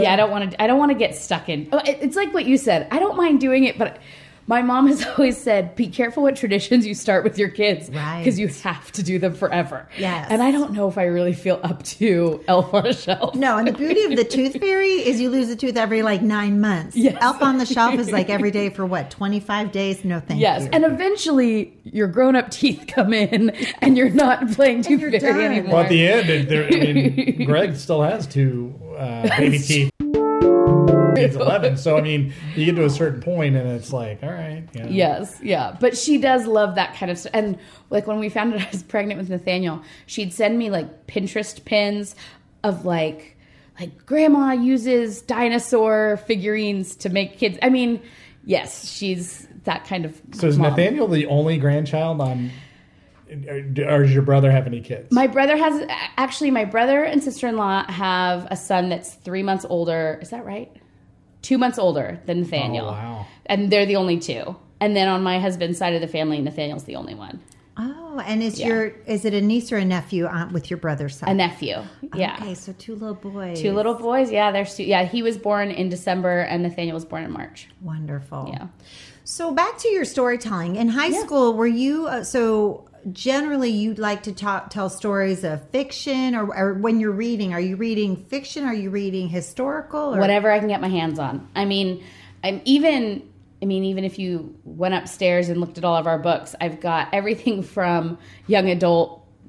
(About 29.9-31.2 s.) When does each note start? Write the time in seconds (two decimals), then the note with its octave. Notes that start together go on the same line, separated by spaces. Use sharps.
30.00 D4
30.14 A4
30.41 F4 G4 C#5
30.67 D3 F3
30.88 E4 G#4 A4 C5 E5